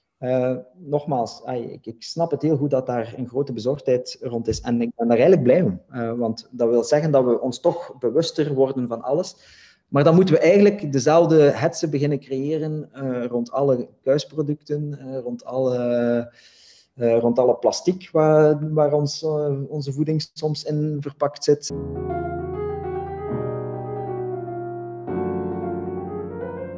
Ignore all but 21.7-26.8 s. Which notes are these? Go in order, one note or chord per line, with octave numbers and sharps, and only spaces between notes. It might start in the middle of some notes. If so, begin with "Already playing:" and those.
Already playing: E2 C#3 E3 G#3 B3
F#4
F4
F4
F#4
G#4
G4
F#4
G4
G4
G#4
B2 G3 B3 D#4
G4
G#4
G4
F#4
F#4
F4
F4
F#2 D3 F3 A3 F#4
F#4
F4
F#4
F#4
G4
G#4
A4
A#4
B4
C5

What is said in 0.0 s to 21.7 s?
Uh, nogmaals, ik, ik, snap het heel goed dat daar een grote bezorgdheid rond is. En ik ben daar eigenlijk blij om. Uh, want dat wil zeggen dat we ons toch bewuster worden van alles. Maar dan moeten we eigenlijk dezelfde hetsen beginnen creëren uh, rond alle kuisproducten, rond alle uh, rond alle plastic waar, waar ons, uh, onze voeding soms in verpakt zit.